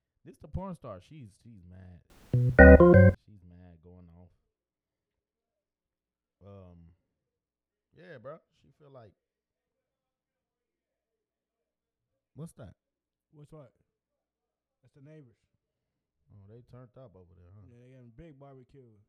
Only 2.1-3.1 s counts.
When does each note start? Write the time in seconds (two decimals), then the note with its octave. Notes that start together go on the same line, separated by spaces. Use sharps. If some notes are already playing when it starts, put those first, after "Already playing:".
2.34 B2
2.59 D2 F#3 C4 B4 D#5
2.80 F3 F4
2.94 G2 F#3 C5